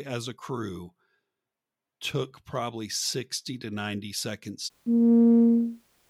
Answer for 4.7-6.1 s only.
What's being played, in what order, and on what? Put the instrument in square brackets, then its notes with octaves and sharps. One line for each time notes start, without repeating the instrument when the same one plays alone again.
[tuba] A#3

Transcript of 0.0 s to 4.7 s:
as a crew took probably sixty to ninety seconds